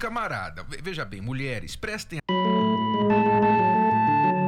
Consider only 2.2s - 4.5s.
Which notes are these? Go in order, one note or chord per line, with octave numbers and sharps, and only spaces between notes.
F#3 B5
A3
A2
A2
G#3
A2 A5
G#3
A2 A5
F#3
A3
A2
D3
F#3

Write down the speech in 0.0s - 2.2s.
camarada. Veja bem, mulheres, prestem